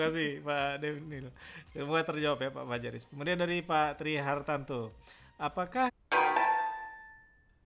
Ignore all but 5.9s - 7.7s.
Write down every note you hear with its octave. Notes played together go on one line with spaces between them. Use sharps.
B2 D#3 G5 B5
A5